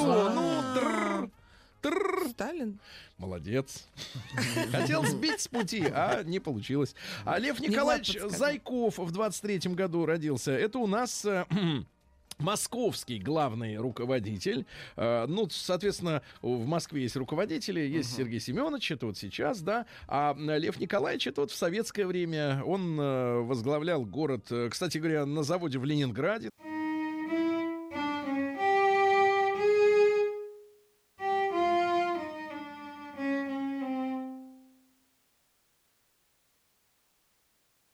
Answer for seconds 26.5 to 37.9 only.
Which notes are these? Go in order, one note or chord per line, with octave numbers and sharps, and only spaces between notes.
D#4
E4
D4
C#4
G4
G#4
G4
F4
D#4
D4
C#4
C#4
C4